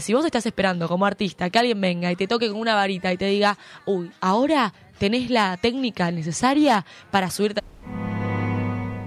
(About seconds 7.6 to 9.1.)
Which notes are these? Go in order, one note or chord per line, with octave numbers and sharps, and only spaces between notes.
G#2 D#3 F3 F#3 B3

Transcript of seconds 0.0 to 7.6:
si vos estás esperando como artista que alguien venga y te toque con una varita y te diga, uy, ahora tenés la técnica necesaria para subirte